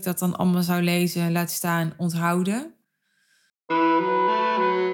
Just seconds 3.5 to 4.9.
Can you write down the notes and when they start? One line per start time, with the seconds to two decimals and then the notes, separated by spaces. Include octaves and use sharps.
3.70 E3 B4
3.99 F#3 B4
4.29 A3
4.58 F#3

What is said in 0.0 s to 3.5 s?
dat dan allemaal zou lezen, laat staan, onthouden.